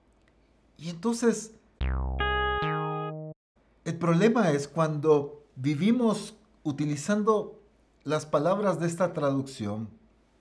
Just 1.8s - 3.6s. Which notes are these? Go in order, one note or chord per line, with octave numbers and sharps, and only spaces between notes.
C2
G#4
D#3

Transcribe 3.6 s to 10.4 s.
el problema es cuando vivimos utilizando las palabras de esta traducción,